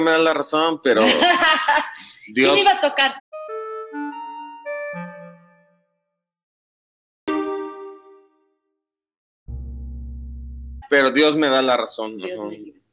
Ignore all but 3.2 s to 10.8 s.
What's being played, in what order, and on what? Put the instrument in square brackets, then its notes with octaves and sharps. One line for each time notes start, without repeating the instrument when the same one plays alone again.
[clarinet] D#5
A4
D4
A#5
D5
F3
[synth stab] D#4 G4
[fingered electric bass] C2 A#2